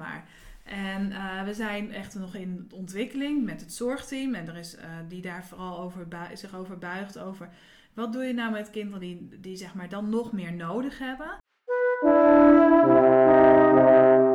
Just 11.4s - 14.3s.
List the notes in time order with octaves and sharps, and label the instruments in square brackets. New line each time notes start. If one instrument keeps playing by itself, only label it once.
[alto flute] B4
[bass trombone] D4 [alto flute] E4
[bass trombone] C3
[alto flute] D#4
[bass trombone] C3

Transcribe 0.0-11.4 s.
maar. En eh, we zijn echt nog in ontwikkeling met het zorgteam. En er is eh, die daar vooral over zich over buigt. Over wat doe je nou met kinderen die, die zeg maar dan nog meer nodig hebben.